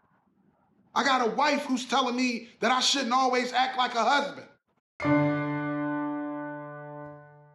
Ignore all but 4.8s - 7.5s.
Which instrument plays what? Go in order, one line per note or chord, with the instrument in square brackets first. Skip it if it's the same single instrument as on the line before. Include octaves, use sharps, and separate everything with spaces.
[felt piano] D3 D5 C7